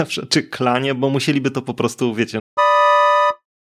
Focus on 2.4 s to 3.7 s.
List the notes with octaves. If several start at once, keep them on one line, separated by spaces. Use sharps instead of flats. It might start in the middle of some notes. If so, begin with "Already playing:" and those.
D5 B5 D#6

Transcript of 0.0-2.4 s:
na przykład, czy klanie, bo musieliby to po prostu, wiecie,